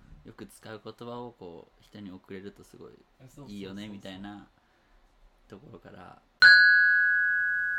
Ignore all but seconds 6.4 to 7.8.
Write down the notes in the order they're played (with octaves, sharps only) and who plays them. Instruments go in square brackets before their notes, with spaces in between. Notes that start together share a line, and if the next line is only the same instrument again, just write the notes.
[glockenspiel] F#6 G#6